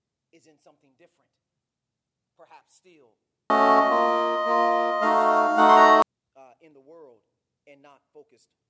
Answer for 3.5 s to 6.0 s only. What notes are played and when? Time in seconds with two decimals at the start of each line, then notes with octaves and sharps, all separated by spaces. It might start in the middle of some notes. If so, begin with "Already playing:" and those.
Already playing: A3 C#4 F#4 D#5
3.90 A#3 F4
4.46 A#3 F4
5.01 A3 D#4 F#4 F5
5.57 A3 D#4 F#4 F#5
5.68 C6
5.76 A#5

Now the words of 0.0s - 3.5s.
is in something different, perhaps still